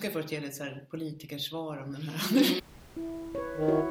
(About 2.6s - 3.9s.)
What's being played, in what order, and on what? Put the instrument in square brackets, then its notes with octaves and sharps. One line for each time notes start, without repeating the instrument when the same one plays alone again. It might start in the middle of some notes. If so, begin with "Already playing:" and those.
[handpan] E4
B4 C#5
[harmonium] D#3
[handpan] E4 F#4 C#5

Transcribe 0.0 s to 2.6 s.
ska jag först ge lite så här politikersvar om den här Anders